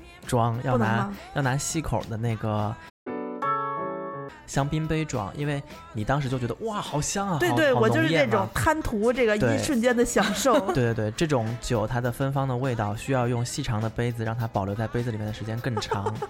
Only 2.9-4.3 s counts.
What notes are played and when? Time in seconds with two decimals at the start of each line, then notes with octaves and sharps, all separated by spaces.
3.06 F#3 B3 D4 A4
3.42 C#3 A4 C#5
3.77 E3 G3 C#4
4.13 C#3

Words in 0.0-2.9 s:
装，要拿？要拿细口的那个